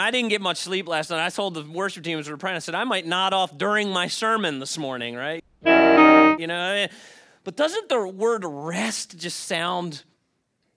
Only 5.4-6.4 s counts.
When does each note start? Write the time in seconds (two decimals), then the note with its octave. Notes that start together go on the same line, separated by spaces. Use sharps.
5.64 F#2 D#3 G3 E4
5.95 D#4